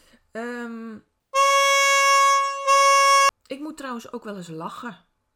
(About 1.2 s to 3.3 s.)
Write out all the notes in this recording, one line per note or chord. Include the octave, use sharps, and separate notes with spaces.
C#5
C#5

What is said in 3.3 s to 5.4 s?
ik moet trouwens ook wel eens lachen.